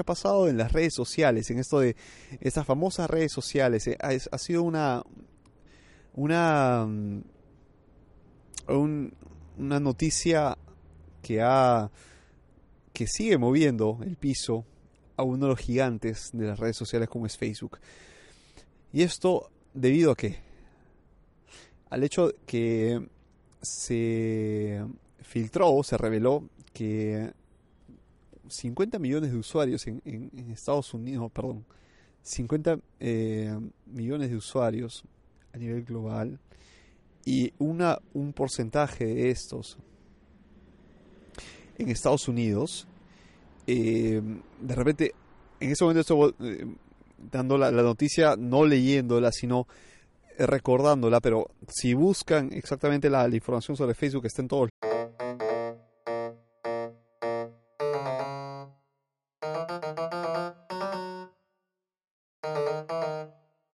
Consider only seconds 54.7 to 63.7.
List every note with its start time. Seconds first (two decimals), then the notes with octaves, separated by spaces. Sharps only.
54.83 A2
54.91 A#2
55.20 B2
55.40 A2
55.49 A#2
56.07 A#2
56.65 A#2
57.22 A#2
57.80 D3
57.94 C#3
58.06 C3
58.19 C#3
59.43 D#3
59.55 E3
59.69 F3
59.83 D#3
59.97 E3
60.12 F3
60.23 E3
60.35 F3
60.70 F#3
60.81 G3
60.92 F#3
62.44 D#3
62.55 D3
62.67 D#3
62.89 E3
63.02 D#3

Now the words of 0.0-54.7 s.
ha pasado en las redes sociales, en esto de estas famosas redes sociales? Eh, ha, sido una, una, mm, una noticia que ha, que sigue moviendo el piso a uno de los gigantes de las redes sociales como es Facebook. Y esto debido a qué? Al hecho que se filtró, se reveló que 50 millones de usuarios en, Estados Unidos, perdón, 50 eh, millones de usuarios a nivel global y una, un porcentaje de estos en Estados Unidos, eh, de repente, en ese momento estoy eh, dando la, noticia, no leyéndola, sino recordándola, pero si buscan exactamente la, información sobre Facebook, está en todos